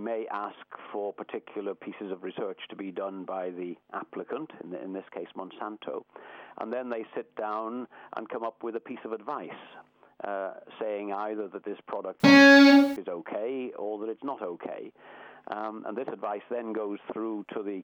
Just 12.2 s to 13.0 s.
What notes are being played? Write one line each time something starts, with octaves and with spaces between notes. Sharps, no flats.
C#4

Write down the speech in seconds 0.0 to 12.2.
may ask for particular pieces of research to be done by the applicant, in, the, in, this case Monsanto, and then they sit down and come up with a piece of advice. Uh, saying either that this product